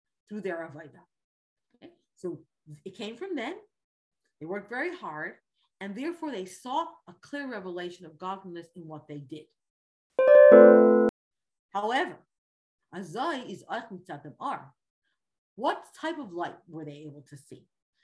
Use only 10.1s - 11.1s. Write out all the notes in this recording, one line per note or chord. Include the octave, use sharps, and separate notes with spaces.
C5
D5
C5
A3 C4 F4 A4 B4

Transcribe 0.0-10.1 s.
through their avodah. Okay? So it came from them. They worked very hard, and therefore they saw a clear revelation of godliness in what they did.